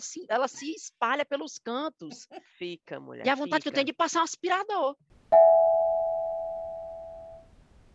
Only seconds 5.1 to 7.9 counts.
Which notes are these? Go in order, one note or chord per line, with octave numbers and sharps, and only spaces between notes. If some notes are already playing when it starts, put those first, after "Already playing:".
E5 F#5 G#5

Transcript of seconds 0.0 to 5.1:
se, ela se espalha pelos cantos. fica, mulher, E a vontade que eu fica, tenho de passar um aspirador